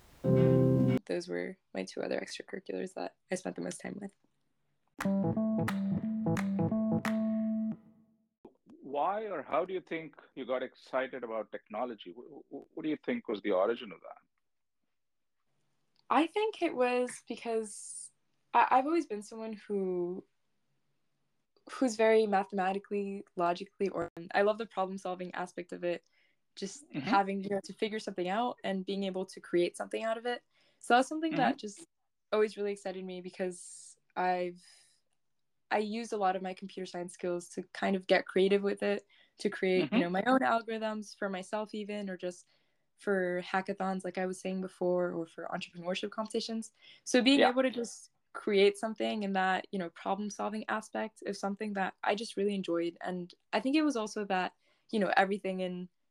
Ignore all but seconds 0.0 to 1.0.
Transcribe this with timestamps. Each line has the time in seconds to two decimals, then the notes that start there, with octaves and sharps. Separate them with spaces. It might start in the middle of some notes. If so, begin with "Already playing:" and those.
0.24 F2 C3 E3 G3 C4
0.76 B2 G3